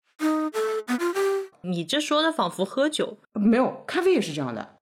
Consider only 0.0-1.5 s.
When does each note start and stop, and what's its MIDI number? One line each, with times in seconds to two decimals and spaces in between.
0.21 0.47 63
0.54 0.79 69
0.88 0.95 59
1.00 1.13 65
1.14 1.37 67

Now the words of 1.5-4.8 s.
你这说的仿佛喝酒，没有咖啡也是这样的。